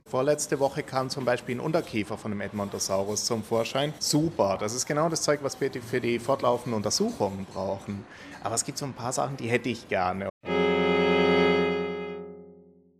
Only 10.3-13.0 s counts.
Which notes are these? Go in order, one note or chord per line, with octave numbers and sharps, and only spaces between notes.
F2 F#3 G#4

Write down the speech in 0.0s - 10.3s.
Vorletzte Woche kam zum Beispiel ein Unterkiefer von einem Edmontosaurus zum Vorschein. Super, das ist genau das Zeug, was wir für die fortlaufenden Untersuchungen brauchen. Aber es gibt so ein paar Sachen, die hätte ich gerne.